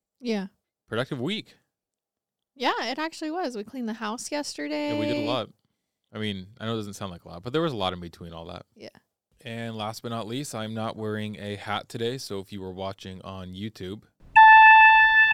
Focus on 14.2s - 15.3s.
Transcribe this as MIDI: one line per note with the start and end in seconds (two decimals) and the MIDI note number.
14.36 15.31 81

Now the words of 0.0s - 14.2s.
Yeah. Productive week. Yeah, it actually was. We cleaned the house yesterday. Yeah, we did a lot. I mean, I know it doesn't sound like a lot, but there was a lot in between all that. Yeah. And last but not least, I'm not wearing a hat today. So if you were watching on YouTube,